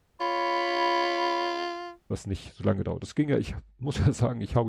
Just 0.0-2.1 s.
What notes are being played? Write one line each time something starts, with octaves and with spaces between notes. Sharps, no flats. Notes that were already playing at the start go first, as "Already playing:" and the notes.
F4 C#5 B5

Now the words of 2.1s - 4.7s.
was nicht so lange dauert. Das ging ja, ich muss ja sagen, ich hau